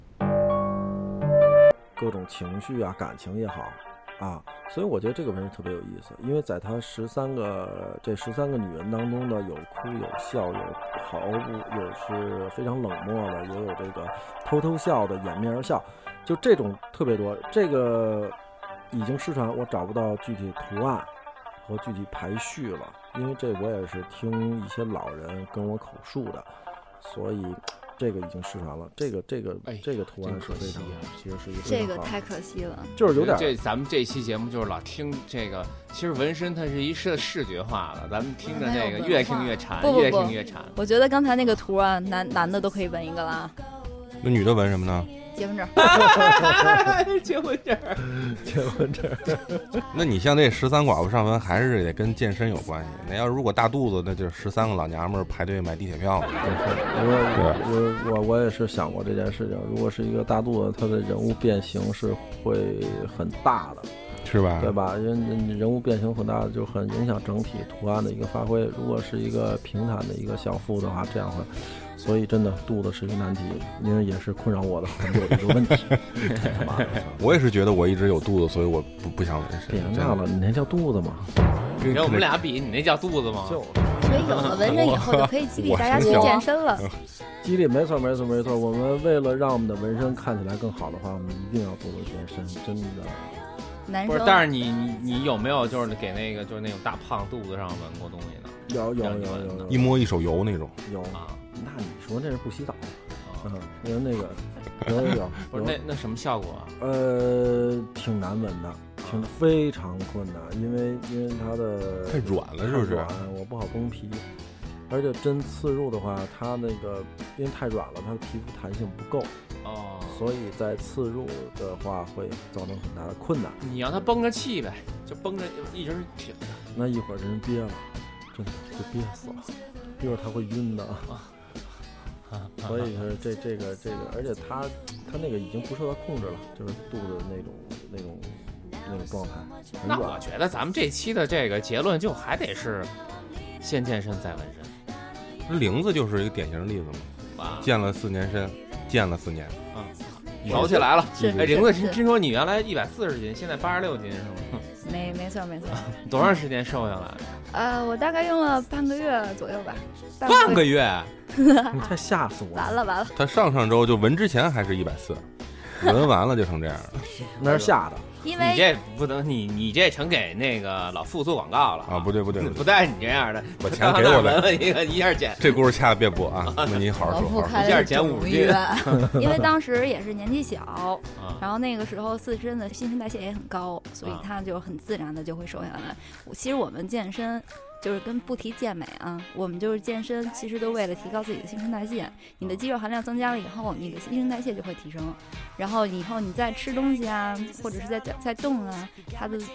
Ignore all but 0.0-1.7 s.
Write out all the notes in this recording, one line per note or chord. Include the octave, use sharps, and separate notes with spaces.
G1
C#6
D3
D5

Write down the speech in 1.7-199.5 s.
各种情绪啊、感情也好。啊，所以我觉得这个纹身特别有意思，因为在她十三个这十三个女人当中呢，有哭有笑，有毫不有是非常冷漠的，也有这个偷偷笑的，掩面而笑，就这种特别多。这个已经失传，我找不到具体图案和具体排序了，因为这我也是听一些老人跟我口述的，所以。这个已经失传了，这个这个这个图案是非常，其实是一个这个太可惜了，就是有点这咱们这期节目就是老听这个，其实纹身它是一视视觉化的，咱们听着这个越听越馋，越听越馋。我觉得刚才那个图啊，男男的都可以纹一个啦，那女的纹什么呢？结婚证。结婚证，结婚证。那你像这十三寡妇上坟，还是得跟健身有关系。那要如果大肚子，那就是十三个老娘们儿排队买地铁票嘛。我我我我也是想过这件事情。如果是一个大肚子，他的人物变形是会很大的，是吧？对吧？人人物变形很大的，就很影响整体图案的一个发挥。如果是一个平坦的一个小腹的话，这样会。所以真的肚子是一个难题，因为也是困扰我的很久的一个问题。我也是觉得我一直有肚子，所以我不不想纹身。别闹了，你那叫肚子吗？你跟我们俩比，你那叫肚子吗？就所以有了纹身以后，就可以激励大家去健身了。激励，没错，没错，没错。我们为了让我们的纹身看起来更好的话，我们一定要多多健身，真的。男不是，但是你你你有没有就是给那个就是那种大胖肚子上纹过东西呢？有有有有有，一摸一手油那种。有啊。那你说那是不洗澡？嗯，因为那个有有有， 不是那那什么效果啊？呃，挺难闻的，挺非常困难，因为因为它的太软了，是不是？我不好崩皮。而且针刺入的话，它那个因为太软了，它的皮肤弹性不够，哦，所以在刺入的话会造成很大的困难。你让它绷着气呗，就绷着一直挺着。那一会儿人憋了，真的就憋死了，一会儿它会晕的。所以是这这个这个，而且他他那个已经不受他控制了，就是肚子那种那种那种状态。那我觉得咱们这期的这个结论就还得是先健身再纹身玲子就是一个典型的例子嘛，啊。健了四年身，健了四年，啊跑起来了，是哎，玲子，是听听说你原来一百四十斤，现在八十六斤是吗？没没错没错。多长时间瘦下来？呃，我大概用了半个月左右吧。半个月，你太吓死我了！完了完了，他上上周就纹之前还是一百四，纹完了就成这样了那是吓的。因为你这不能，你你这成给那个老傅做广告了啊！不对不对，不带你这样的，我钱给我闻的， 闻一个一下减，这故事掐的别播啊！那你好好说，好好说一下减五斤宠物医院，因为当时也是年纪小，啊然后那个时候自身的新陈代谢也很高，所以啊他就很自然的就会瘦下来。其实我们健身就是跟不提健美啊，我们就是健身，其实都为了提高自己的新陈代谢。你的肌肉含量增加了以后，你的新陈代谢就会提升，然后以后你再吃东西啊，或者是在在动啊，它的